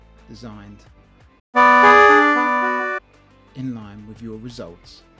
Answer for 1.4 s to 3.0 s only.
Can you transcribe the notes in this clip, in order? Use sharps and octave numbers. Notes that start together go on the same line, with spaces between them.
B3 D5
G#4
D4
B3
F#4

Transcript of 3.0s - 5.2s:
in line with your results